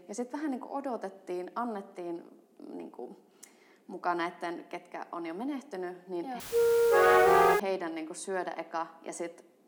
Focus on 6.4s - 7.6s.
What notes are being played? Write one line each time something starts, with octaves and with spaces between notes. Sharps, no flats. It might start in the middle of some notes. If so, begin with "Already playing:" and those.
A#4
F#4 G#4 C#5 D#5 F#5
F3 F#3 G4 G#4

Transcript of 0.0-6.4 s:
Ja sitten vähän niin kuin odotettiin, annettiin niin kuin mukaan näiden, ketkä on jo menehtynyt, niin Joo.